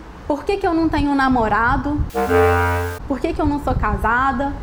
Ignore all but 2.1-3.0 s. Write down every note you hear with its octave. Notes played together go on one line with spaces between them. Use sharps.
C2
F2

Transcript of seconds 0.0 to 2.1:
Por que, que eu não tenho namorado?